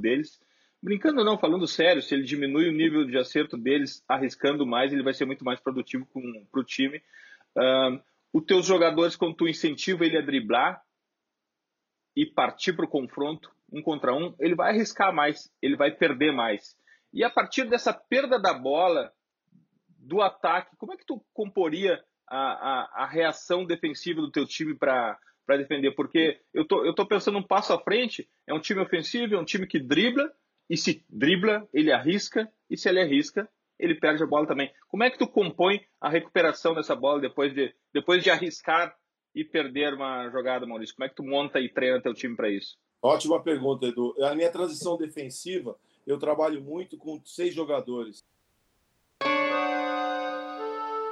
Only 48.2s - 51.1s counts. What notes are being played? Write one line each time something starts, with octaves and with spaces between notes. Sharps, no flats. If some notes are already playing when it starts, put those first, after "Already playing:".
D4 C#5
C5 F#5 D#6
A4